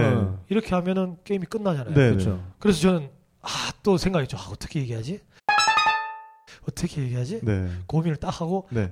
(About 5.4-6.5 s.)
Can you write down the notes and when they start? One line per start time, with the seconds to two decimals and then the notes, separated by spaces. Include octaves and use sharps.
5.49 G#5
5.58 E6
5.68 A5
5.77 D#6
5.86 A5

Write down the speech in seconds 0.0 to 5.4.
어. 이렇게 하면은 게임이 끝나잖아요. 네. 그렇죠. 그래서 저는 아, 또 생각했죠. 아, 어떻게 얘기하지?